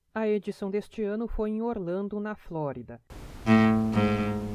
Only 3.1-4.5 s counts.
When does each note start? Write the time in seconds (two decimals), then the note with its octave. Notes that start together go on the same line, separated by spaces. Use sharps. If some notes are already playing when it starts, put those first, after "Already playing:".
3.47 A2
3.93 G#2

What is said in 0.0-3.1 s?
A edição deste ano foi em Orlando, na Flórida.